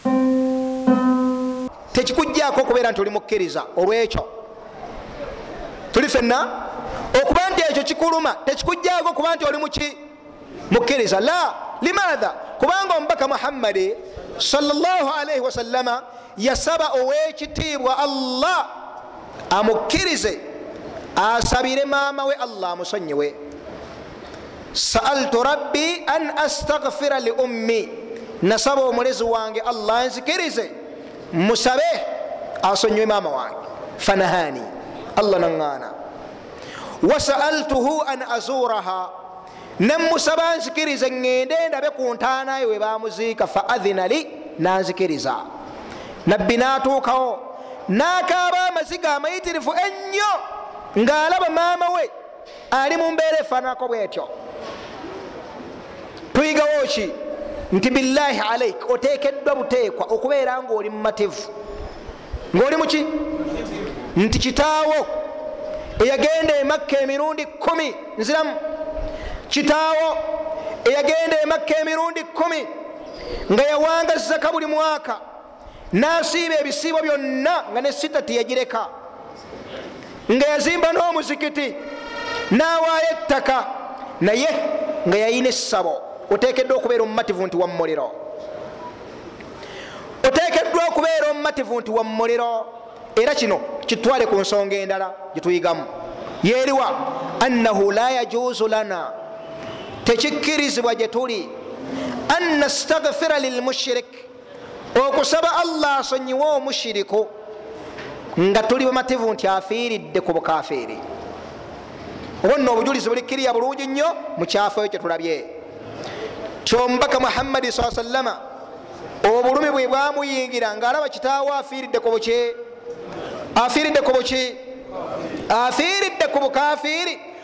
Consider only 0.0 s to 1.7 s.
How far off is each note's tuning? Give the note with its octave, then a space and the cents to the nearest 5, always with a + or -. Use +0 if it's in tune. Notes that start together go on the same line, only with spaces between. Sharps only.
C4 -10
C4 -45